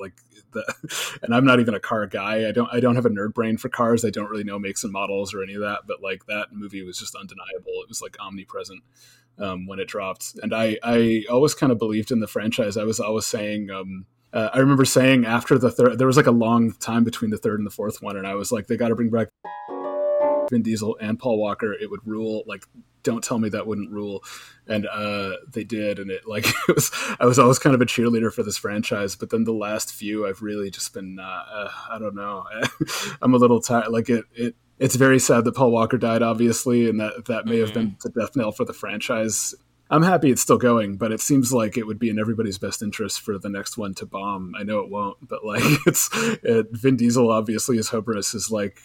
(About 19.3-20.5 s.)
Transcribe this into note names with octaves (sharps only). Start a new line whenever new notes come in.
G#5 A#5 B5
A#3 C#4 F#4 B4
B4 D5
G#3 C#4 D4 F4